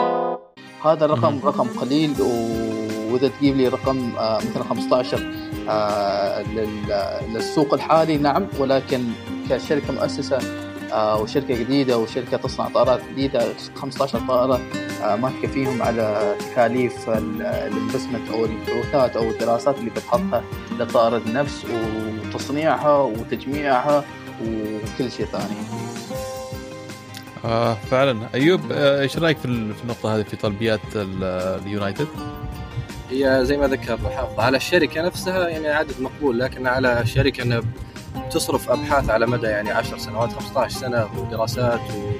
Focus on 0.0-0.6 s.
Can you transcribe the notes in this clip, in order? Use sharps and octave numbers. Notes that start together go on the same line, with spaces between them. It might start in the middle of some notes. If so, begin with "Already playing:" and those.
Already playing: F3 G#3 B3 B5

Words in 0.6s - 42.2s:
هذا الرقم رقم قليل وإذا تجيب لي رقم آه، مثلا 15 آه، للسوق الحالي نعم ولكن كشركة مؤسسة آه، وشركة جديدة وشركة تصنع طائرات جديدة 15 طائرة ما تكفيهم على تكاليف الانفستمنت أو البحوثات أو الدراسات اللي بتحطها للطائره نفس وتصنيعها وتجميعها وكل شيء ثاني. آه فعلا أيوب آه، إيش رأيك في النقطة هذه في طلبيات اليونايتد؟ هي زي ما ذكر حافظ على الشركة نفسها يعني عدد مقبول لكن على الشركة إنها تصرف أبحاث على مدى يعني 10 سنوات 15 سنة ودراسات